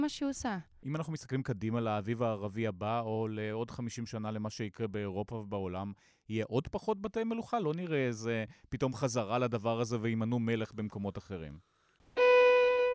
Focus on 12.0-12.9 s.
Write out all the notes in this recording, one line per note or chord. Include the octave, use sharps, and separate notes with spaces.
B4